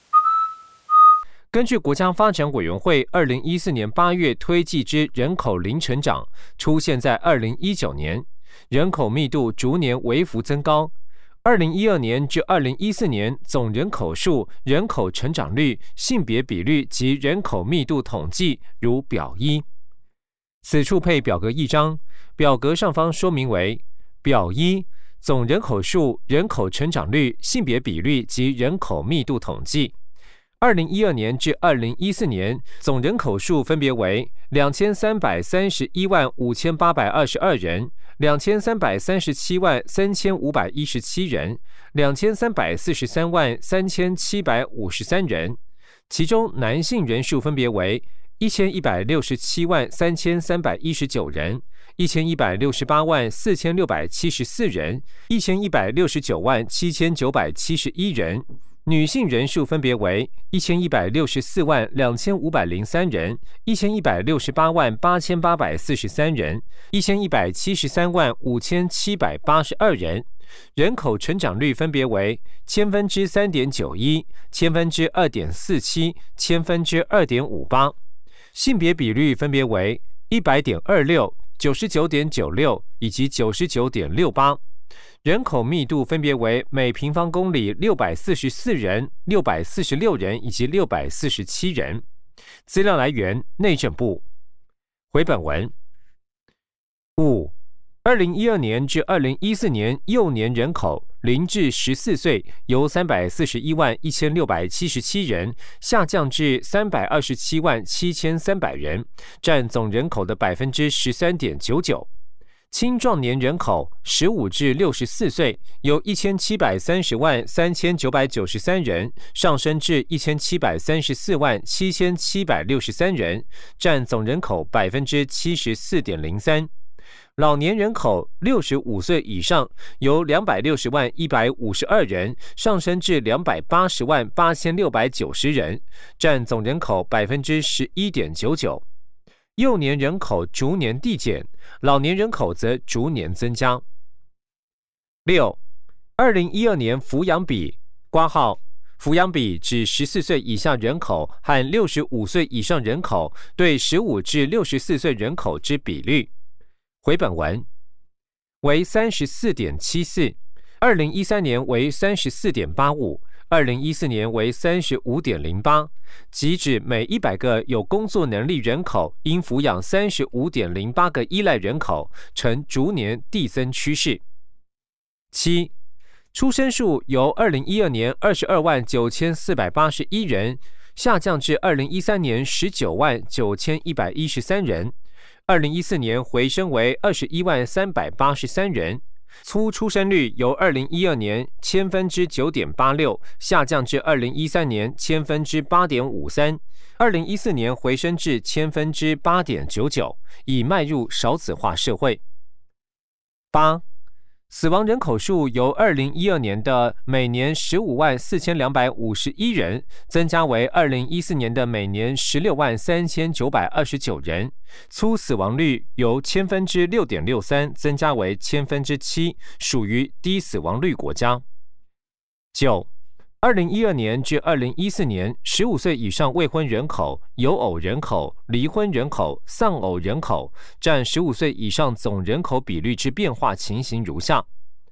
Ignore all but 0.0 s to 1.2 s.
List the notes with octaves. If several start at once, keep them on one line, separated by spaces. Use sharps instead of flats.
D#6
E6
D#6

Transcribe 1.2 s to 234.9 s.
根据国家发展委员会二零一四年八月推计之人口零成长，出现在二零一九年，人口密度逐年微幅增高。二零一二年至二零一四年总人口数、人口成长率、性别比率及人口密度统计如表一。此处配表格一张，表格上方说明为表一。总人口数、人口成长率、性别比率及人口密度统计，二零一二年至二零一四年总人口数分别为两千三百三十一万五千八百二十二人、两千三百三十七万三千五百一十七人、两千三百四十三万三千七百五十三人，其中男性人数分别为。一千一百六十七万三千三百一十九人，一千一百六十八万四千六百七十四人，一千一百六十九万七千九百七十一人；女性人数分别为一千一百六十四万两千五百零三人、一千一百六十八万八千八百四十三人、一千一百七十三万五千七百八十二人。人口成长率分别为千分之三点九一、千分之二点四七、千分之二点五八。性别比率分别为一百点二六、九十九点九六以及九十九点六八。人口密度分别为每平方公里六百四十四人、六百四十六人以及六百四十七人。资料来源：内政部。回本文五，二零一二年至二零一四年幼年人口零至十四岁由三百四十一万一千六百七十七人下降至三百二十七万七千三百人，占总人口的百分之十三点九九。青壮年人口十五至六十四岁由一千七百三十万三千九百九十三人上升至一千七百三十四万七千七百六十三人，占总人口百分之七十四点零三。老年人口六十五岁以上由两百六十万一百五十二人上升至两百八十万八千六百九十人，占总人口百分之十一点九九。幼年人口逐年递减，老年人口则逐年增加。六，二零一二年抚养比挂号，抚养比指十四岁以下人口和六十五岁以上人口对十五至六十四岁人口之比率。回本文为三十四点七四，二零一三年为三十四点八五。二零一四年为三十五点零八，即指每一百个有工作能力人口应抚养三十五点零八个依赖人口，呈逐年递增趋势。七，出生数由二零一二年二十二万九千四百八十一人下降至二零一三年十九万九千一百一十三人，二零一四年回升为二十一万三百八十三人。粗出生率由二零一二年千分之九点八六下降至二零一三年千分之八点五三，二零一四年回升至千分之八点九九，已迈入少子化社会。八。死亡人口数由二零一二年的每年十五万四千两百五十一人，增加为二零一四年的每年十六万三千九百二十九人。粗死亡率由千分之六点六三增加为千分之七，属于低死亡率国家。九。二零一二年至二零一四年，十五岁以上未婚人口、有偶人口、离婚人口、丧偶人口占十五岁以上总人口比率之变化情形如下：